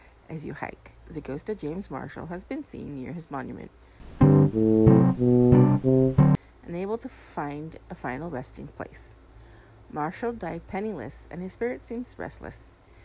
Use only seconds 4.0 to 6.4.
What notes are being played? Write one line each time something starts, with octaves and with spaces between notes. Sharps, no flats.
G2 D3 A3 C4
A2
C3 F#3 C4
B2
C3 G3 D4
C3
D3 F#3 C4